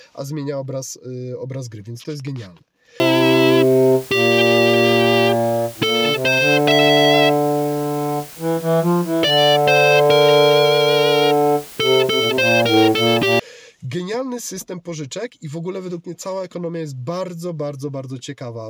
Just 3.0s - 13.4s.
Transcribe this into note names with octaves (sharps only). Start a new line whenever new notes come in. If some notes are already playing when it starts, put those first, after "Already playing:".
Already playing: C3 E4
A#2 G4
A2
A#2 A4
D3
C3
C5
D3
E5
E3
E3
F3
E3
D3 D5
C5
A#4
C3 A4
C3 A4
A#2
C3
A#2 C5
A2 A#4
A#2 A4
A#2 G4